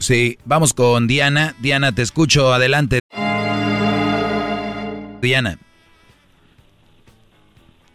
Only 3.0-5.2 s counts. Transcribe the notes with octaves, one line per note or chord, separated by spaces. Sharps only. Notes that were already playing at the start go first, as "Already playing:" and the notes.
A1 D3 G#3 F5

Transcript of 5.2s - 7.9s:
Diana.